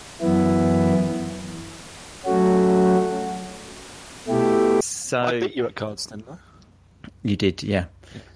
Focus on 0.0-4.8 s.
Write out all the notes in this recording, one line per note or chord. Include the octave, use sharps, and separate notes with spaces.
F#2 E3 B3 E4
F#3 A3 C#4 F#4
B2 A3 E4 G4